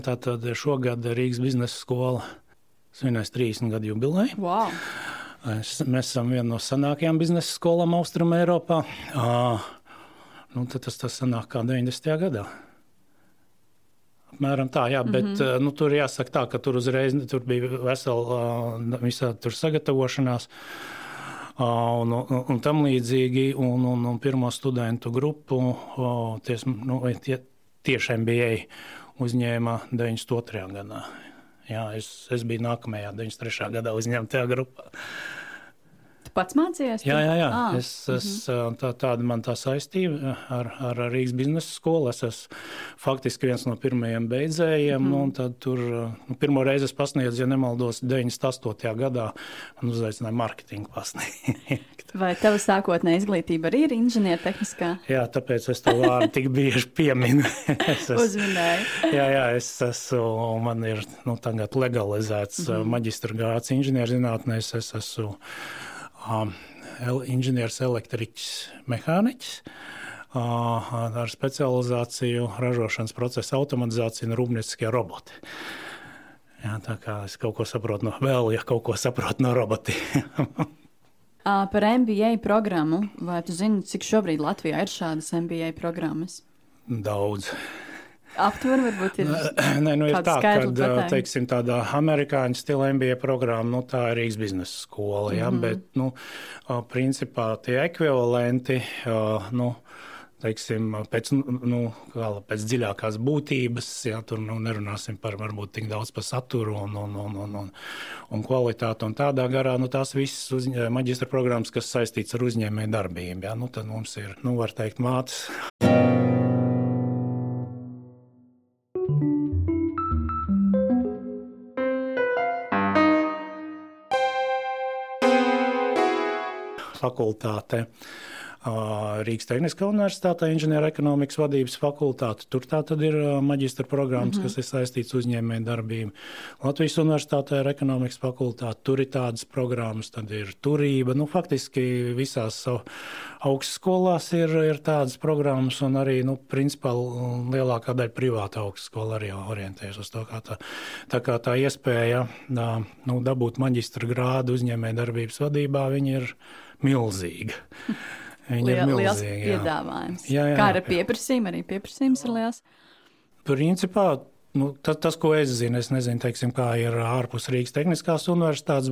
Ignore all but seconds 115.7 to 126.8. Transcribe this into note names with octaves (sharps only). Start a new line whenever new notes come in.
G#2 B2 F3 C#4 A#4 G5
F#4
D3
D4
F2
E4
E6
D#2
E6
G3
C5
B3
G#4
C4
B4
F5
G2
D#4
C5 G5
B3 C4 G#4 C5 G5
E4 F#4 G#4